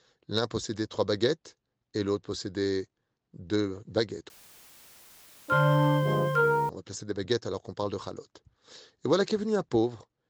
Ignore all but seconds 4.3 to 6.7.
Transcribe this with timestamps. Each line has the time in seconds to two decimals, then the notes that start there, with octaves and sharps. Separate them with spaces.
5.50 D3 D4 C5 C6 F6
6.03 G2 F3 G#3
6.35 C#2 A#4 F6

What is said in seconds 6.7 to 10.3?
On va placer des baguettes alors qu'on parle de chalot. Et voilà qu'est venu un pauvre